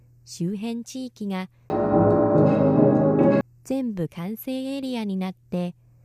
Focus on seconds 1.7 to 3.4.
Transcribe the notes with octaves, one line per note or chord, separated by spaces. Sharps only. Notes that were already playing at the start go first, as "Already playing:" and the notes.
Already playing: A#1 G#2 E3
A#1 G#2 E3
C3 D#3 G#3 C#4
C3 D#3 G#3 C#4
E3 G#3 C#4